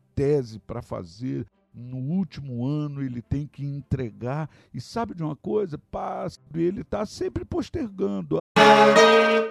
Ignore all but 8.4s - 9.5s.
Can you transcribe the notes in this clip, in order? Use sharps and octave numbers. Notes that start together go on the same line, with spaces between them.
C#3 G#3 C#4
A3 D#5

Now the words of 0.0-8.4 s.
tese para fazer. No último ano ele tem que entregar e sabe de uma coisa? Passa, ele está sempre postergando.